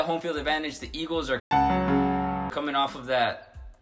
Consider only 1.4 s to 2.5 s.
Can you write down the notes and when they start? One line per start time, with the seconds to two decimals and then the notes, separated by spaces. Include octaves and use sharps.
1.51 C#2 F#5 A5
1.70 F#3
1.88 C#3